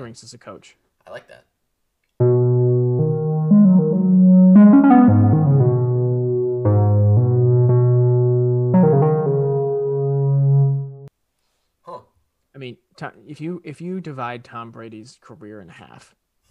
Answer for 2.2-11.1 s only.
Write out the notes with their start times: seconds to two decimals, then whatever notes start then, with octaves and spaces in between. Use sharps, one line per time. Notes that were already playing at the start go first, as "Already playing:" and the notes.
Already playing: B2
2.99 D#3
3.51 G#3
3.65 F#3
3.79 D#3
3.93 F#3
4.56 G#3
4.73 C#4
4.84 C#4
4.90 B3
5.08 G#2
5.33 D#3
5.46 C#3
5.60 B2
6.65 G#2
7.17 B2
7.69 B2
8.74 F#3
8.83 D#3
8.93 C#3
9.02 D#3
9.26 C#3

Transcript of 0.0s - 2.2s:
rings as a coach. I like that.